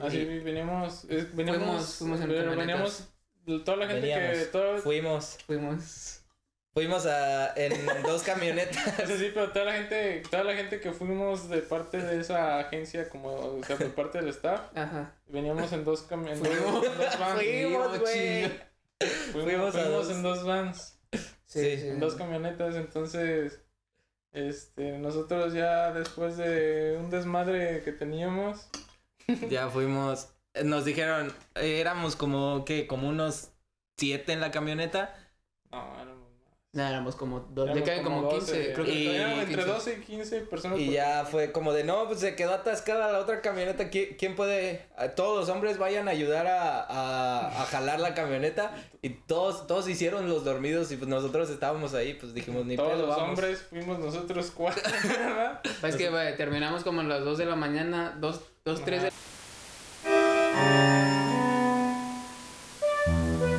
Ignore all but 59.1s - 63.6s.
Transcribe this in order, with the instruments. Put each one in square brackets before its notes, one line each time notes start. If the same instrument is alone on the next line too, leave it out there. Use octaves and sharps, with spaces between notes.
[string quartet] E4 G4 D#5 E5 D6
C#3 G3 A#5 A6
B3
[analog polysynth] D5
E2
B4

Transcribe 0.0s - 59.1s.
Así veníamos, eh, veníamos, Fuimos- fuimos en pero camionetas. veníamos, toda la gente que, toda, Fuimos, Fuimos. Fuimos a, en dos camionetas. Sí, sí, pero toda la gente, toda la gente que fuimos de parte de esa agencia, como, o sea, por parte del staff, Ajá. veníamos en dos camionetas, Fuimos. en dos vans. Fuimos, güey. Fuimos, fuimos a fuimos dos. en dos vans, Sí, Sí, sí. en dos camionetas, entonces, este, nosotros ya después de un desmadre que teníamos, Ya fuimos. Nos dijeron, eh, éramos como que, como unos siete en la camioneta. no, éramos. Nada, éramos como dos, le caen como 15, 12, creo que Y- como entre 15. 12 y 15 personas. Y por- ya fue como de, no, pues se quedó atascada la otra camioneta. ¿Qui- ¿Quién puede? Todos los hombres vayan a ayudar a, a, a jalar la camioneta. Y todos, todos hicieron los dormidos y pues nosotros estábamos ahí, pues dijimos, ni Todos pedo, los vamos. hombres fuimos nosotros cuatro, ¿verdad? Es que, güey, terminamos como a las 2 de la mañana, 2, 2 3 de